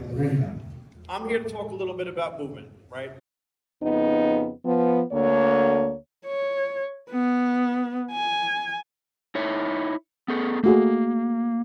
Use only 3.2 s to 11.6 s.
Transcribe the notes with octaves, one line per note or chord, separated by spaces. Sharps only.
F2 C#3 B3 D#4
F3 B3
D2 D3 A#3 C#5
C#5
B3
G#5
D#4 E4 C#5
B3 G#4 A4
A3 A#3 F#4 G#4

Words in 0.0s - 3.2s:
other income. I'm here to talk a little bit about Movement, right?